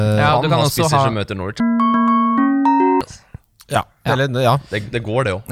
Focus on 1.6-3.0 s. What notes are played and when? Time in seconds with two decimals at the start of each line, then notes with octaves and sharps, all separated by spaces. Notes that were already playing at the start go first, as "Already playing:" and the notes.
Already playing: A#3
1.80 C#6
1.94 A#3
2.08 C#6
2.38 C#4
2.65 A#5
2.80 F#4